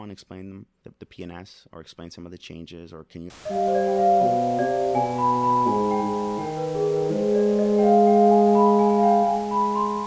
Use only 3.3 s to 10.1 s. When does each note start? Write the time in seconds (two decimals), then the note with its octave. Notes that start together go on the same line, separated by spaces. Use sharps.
3.45 D#5
3.50 G3 F5
3.67 C5
3.75 D5
3.87 G5
3.98 F5
4.23 B2
4.59 C3 D5
4.95 B2 G#5
5.18 B5
5.43 B5
5.55 B5
5.67 G#2 G#5
5.91 G5
6.03 G#2
6.39 D#3 G5
6.57 B4
6.75 G#4
6.93 B4
7.11 G#3 C5
7.35 D5
7.59 D#5
7.78 G5
7.83 F5
8.07 G5
8.15 F5
8.22 G5
8.31 G#5
8.46 G#5
8.55 B5
8.79 G#5
8.98 F5
9.03 G5
9.26 G#3 G#5
9.51 B5
9.75 C6